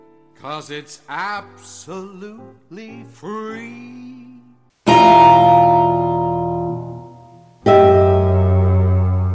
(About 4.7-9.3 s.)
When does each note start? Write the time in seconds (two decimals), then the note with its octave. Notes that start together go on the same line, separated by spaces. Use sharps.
4.86 E2 B2 F4 E5 A#5
7.66 F#2 G4 D#5 E5